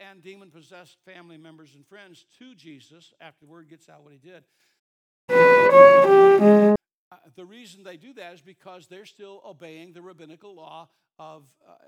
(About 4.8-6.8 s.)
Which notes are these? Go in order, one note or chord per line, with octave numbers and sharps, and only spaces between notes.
B4
C#5
G4
G#3